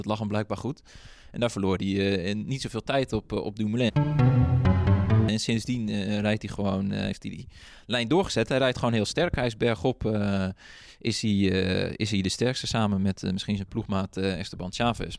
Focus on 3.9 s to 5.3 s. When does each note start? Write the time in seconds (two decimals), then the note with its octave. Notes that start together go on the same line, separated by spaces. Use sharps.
3.96 D3
4.19 B2
4.26 C3
4.33 B2
4.41 E2
4.65 F#2
4.87 G2
5.10 A2